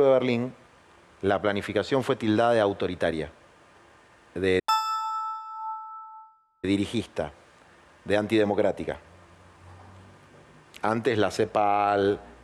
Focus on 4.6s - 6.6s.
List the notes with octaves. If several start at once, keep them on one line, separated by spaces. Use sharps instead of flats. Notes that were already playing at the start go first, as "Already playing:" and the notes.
A5 E6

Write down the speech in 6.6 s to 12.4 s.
dirigista, de antidemocrática. Antes la CEPAL,